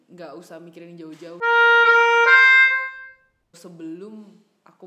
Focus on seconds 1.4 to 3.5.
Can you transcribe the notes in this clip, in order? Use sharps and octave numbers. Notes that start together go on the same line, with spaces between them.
A#4
A#4
C5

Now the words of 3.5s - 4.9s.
sebelum aku